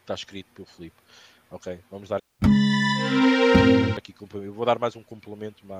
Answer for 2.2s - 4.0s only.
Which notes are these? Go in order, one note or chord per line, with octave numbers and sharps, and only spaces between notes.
C#3 G#3 B5 A6
C4 A#4
F#2 A2